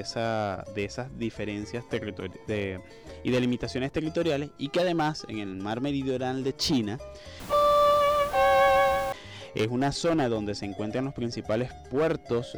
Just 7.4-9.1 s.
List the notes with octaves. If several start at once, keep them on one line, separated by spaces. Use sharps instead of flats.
D5
C#5 G5